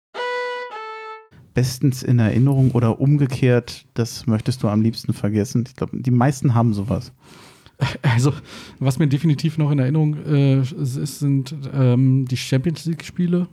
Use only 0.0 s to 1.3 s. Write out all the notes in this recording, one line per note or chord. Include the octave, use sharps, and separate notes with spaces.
B4
A4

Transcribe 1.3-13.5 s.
bestens in Erinnerung oder umgekehrt, das möchtest du am liebsten vergessen? Ich glaube, die meisten haben sowas. Also, was mir definitiv noch in Erinnerung äh, ist, sind ähm, die Champions League-Spiele.